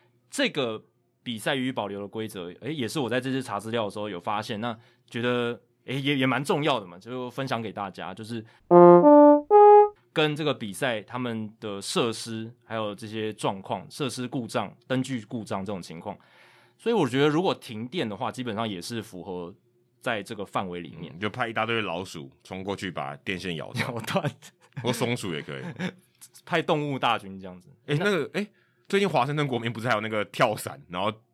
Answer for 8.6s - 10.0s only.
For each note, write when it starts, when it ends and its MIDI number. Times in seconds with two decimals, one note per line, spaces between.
8.71 8.97 53
9.03 9.34 62
9.51 9.81 68